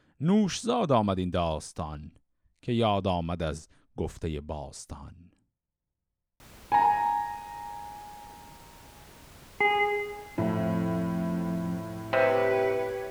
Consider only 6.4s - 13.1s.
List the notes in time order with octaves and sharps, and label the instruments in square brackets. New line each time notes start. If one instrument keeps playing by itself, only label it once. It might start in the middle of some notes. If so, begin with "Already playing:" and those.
[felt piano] G#5 A#5
[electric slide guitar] G#4
[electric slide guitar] F2 [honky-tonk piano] A2
[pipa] C3 [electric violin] G4 B4 [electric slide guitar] C#5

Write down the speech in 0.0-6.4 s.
نوشزاد آمد این داستان که یاد آمد از گفته باستان.